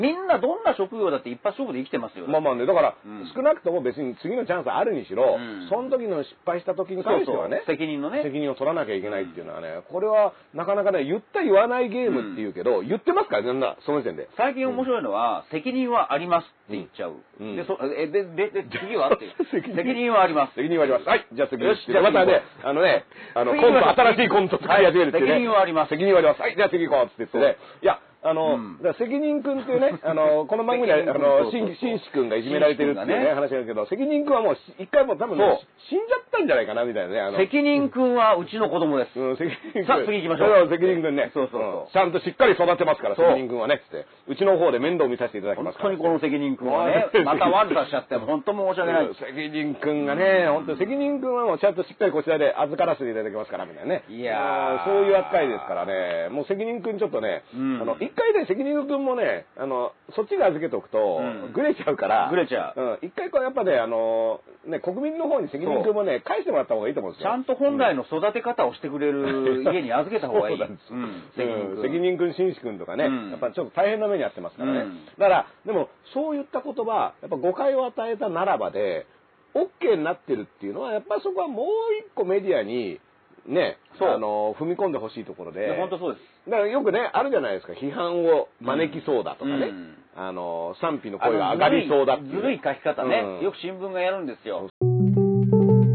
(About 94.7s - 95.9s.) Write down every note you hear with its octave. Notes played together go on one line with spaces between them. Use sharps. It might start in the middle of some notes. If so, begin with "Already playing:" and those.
B2 F#4
G3
G3 G4
B2
G3 A4
G4
B2 A4